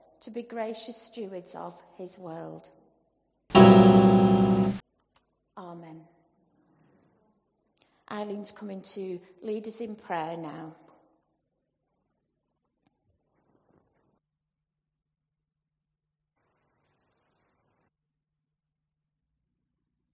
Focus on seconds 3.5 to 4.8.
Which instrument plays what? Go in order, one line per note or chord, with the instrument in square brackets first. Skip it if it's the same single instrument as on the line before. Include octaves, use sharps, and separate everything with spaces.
[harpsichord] C2 G2 A#2 F#3 E4 C#5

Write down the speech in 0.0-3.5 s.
to be gracious stewards of his world.